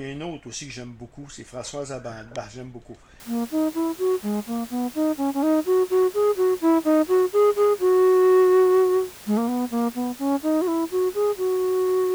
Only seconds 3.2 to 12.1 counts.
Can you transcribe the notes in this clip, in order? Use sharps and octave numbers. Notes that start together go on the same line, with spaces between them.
A#3
D#4
E4
F#4
G#3
A#3
B3
D#4
C#4
C#4
D#4
F#4
F#4
G#4
F#4
E4
D#4
F#4
G#4
G#4
F#4
G#3
A#3
B3
A#3
B3
C#4
D#4
F#4
E4
F#4
G#4
F#4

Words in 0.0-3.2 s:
Il y a une autre aussi que j'aime beaucoup, c'est Françoise Aband. Bah, j'aime beaucoup.